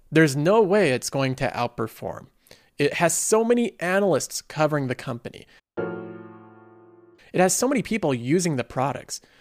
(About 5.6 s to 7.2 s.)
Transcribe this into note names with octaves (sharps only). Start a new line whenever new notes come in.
A2 F3 F#4 A#4 C#5 F6